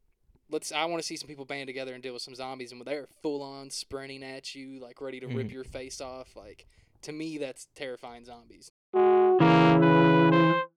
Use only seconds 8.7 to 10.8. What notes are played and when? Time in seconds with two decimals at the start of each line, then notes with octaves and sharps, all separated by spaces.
8.95 G#3 F#4
9.40 C#3 E3 A#3
9.81 B4
10.32 C5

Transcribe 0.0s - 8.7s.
let's. I want to see some people band together and deal with some zombies, and when they're full on sprinting at you, like ready to rip Mhm. your face off. Like, to me, that's terrifying zombies.